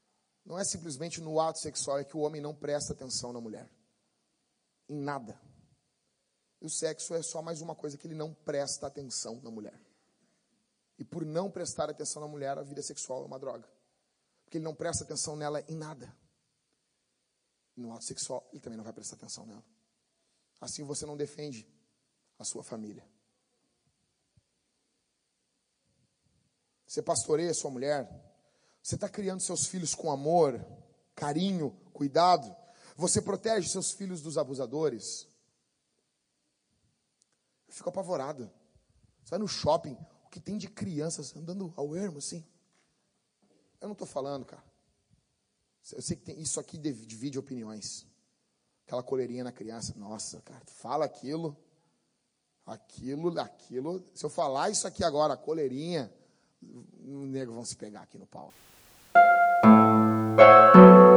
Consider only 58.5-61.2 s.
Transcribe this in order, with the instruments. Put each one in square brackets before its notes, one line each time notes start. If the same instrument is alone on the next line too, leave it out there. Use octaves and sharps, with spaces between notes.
[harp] F5
A2
C5 C#5 E5 F#5 G#5
F#3 B3 A4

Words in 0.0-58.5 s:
não é simplesmente no ato sexual, é que o homem não presta atenção na mulher. Em nada. E o sexo é só mais uma coisa que ele não presta atenção na mulher. E por não prestar atenção na mulher, a vida sexual é uma droga. Porque ele não presta atenção nela em nada. E no ato sexual, ele também não vai prestar atenção nela. Assim você não defende a sua família. Você pastoreia sua mulher. Você está criando seus filhos com amor, carinho, cuidado. Você protege seus filhos dos abusadores. Eu fico apavorado. Você vai no shopping, o que tem de crianças andando ao ermo assim? Eu não estou falando, cara. Eu sei que tem, isso aqui divide opiniões. Aquela coleirinha na criança. Nossa, cara, fala aquilo, aquilo, aquilo. Se eu falar isso aqui agora, a coleirinha, os negros vão se pegar aqui no pau.